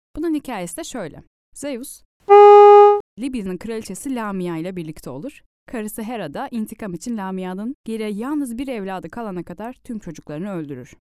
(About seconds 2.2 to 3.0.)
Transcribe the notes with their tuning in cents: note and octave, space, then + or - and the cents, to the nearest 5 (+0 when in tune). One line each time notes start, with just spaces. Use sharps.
G#4 -20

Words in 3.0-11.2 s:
Libya'nın kraliçesi Lamia ile birlikte olur. Karısı Hera da intikam için Lamia'nın geriye yalnız bir evladı kalana kadar tüm çocuklarını öldürür.